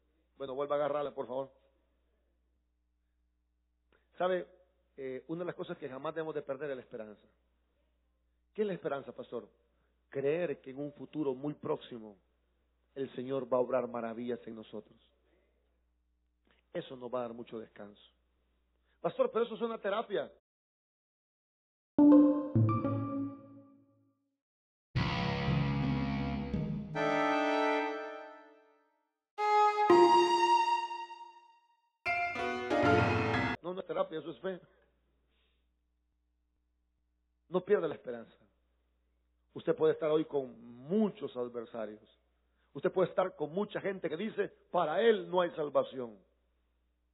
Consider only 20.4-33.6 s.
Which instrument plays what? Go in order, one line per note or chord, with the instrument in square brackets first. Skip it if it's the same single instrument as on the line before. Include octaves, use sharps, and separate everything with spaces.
[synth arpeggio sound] D4
C5
A2
D6
C#4
[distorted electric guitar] C#2 [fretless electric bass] G#2 F3 C#4
[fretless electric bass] C#3 E3
B3 C4
D#3 G#3
[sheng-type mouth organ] D4 D#4 A4 E5 G5
[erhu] G#4
[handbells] F4 [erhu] A#5
[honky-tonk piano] F5 C7 D7 E7
B3 F#4
D4 D#4 F4 G#4
A#1 F#2 F4 A4 F6
F1 E2 A2 D#7
C2 G#6 B6